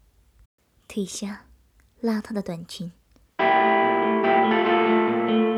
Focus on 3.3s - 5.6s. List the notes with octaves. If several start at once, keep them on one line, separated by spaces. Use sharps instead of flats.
A#2 E4 G4
A3
A#2
A3
A#2 E4 G4
A3
F4 A4
A#2 F4 A4
A3
A#2
A3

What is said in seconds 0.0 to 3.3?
腿下拉她的短裙，